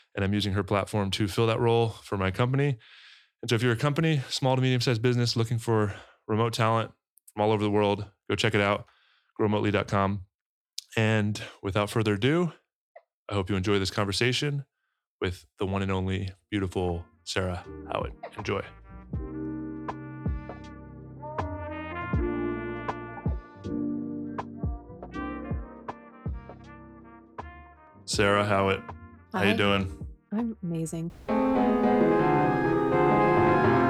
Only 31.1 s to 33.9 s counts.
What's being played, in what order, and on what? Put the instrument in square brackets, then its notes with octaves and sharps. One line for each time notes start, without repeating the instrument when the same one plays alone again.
[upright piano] A3 C4 [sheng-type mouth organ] G#4
[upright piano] G#3 B3 [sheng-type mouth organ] G#4
[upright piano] G#3 B3 [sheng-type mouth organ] C5
[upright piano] E3 G#3
[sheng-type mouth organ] G#5
[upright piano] D3 F3
[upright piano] C3 E3 [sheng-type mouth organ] G#4
[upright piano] C3 E3 [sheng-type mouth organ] G#4
[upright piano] D3 F3 [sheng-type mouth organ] C5
[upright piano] E3 G#3
[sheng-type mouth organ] G#5
[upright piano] D3 F3
A2
[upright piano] B2 [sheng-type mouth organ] F4
[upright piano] A2 C3
[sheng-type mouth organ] F4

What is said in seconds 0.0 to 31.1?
and I'm using her platform to fill that role for my company. And so, if you're a company, small to medium sized business looking for remote talent from all over the world, go check it out, growmotely.com. And without further ado, I hope you enjoy this conversation with the one and only beautiful Sarah Howitt. Enjoy. Sarah Howitt, how Hi. you doing? I'm amazing.